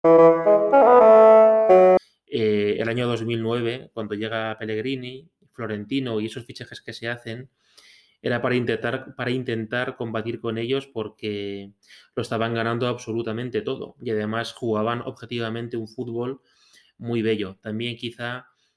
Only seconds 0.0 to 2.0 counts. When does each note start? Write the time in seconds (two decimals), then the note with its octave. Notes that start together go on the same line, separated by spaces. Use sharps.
0.04 E3
0.18 E3
0.46 G#3
0.73 C#4
0.82 A3
0.87 B3
1.00 A3
1.69 F#3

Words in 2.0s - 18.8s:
eh, el año 2009, cuando llega Pellegrini, Florentino y esos fichajes que se hacen, era para intentar, para intentar combatir con ellos porque lo estaban ganando absolutamente todo y además jugaban objetivamente un fútbol muy bello. También quizá